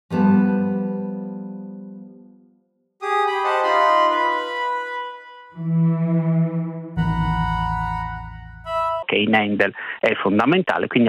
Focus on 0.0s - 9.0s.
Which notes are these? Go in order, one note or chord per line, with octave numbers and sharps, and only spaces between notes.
F3 G3 B3 A5
G4 G#4 D#6
G5 B5
G4 C5 D#5 F#5 A5
D#4 F4 B5 C6
B4 B5
E3
A1 E2 D#3 F#5 A#5 B5
E5 B5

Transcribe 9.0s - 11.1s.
che in Handel è fondamentale, quindi